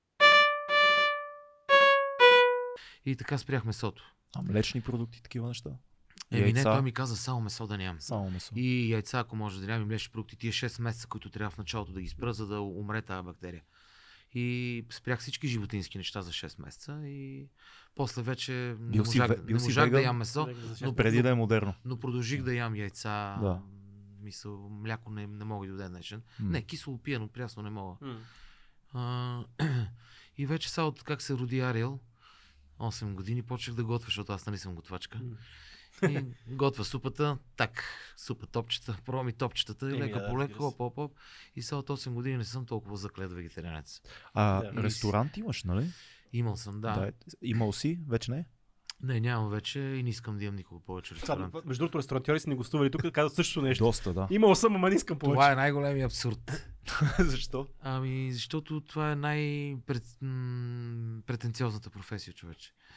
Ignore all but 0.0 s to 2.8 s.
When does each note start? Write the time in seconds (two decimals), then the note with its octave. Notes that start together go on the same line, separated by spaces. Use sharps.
0.21 D5
0.71 D5
1.70 C#5
2.20 B4